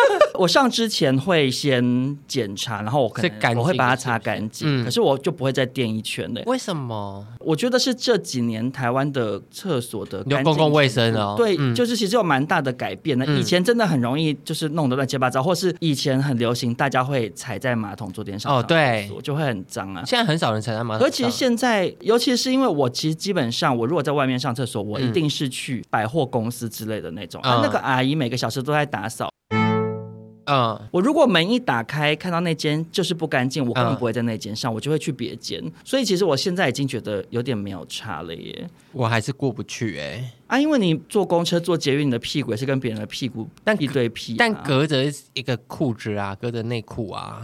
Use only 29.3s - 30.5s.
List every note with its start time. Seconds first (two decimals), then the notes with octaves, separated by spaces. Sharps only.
29.51 A2 F3 A4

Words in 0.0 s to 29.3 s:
我上之前会先检查，然后我可能我会把它擦干净，嗯、可是我就不会再垫一圈的。为什么？我觉得是这几年台湾的厕所的有公共卫生哦，对，嗯、就是其实有蛮大的改变的。以前真的很容易就是弄得乱七八糟，或是以前很流行大家会踩在马桶坐垫上，哦，对，就会很脏啊。现在很少人踩在马桶上，而其实现在，尤其是因为我其实基本上，我如果在外面上厕所，我一定是去百货公司之类的那种，嗯、啊，那个阿姨每个小时都在打扫。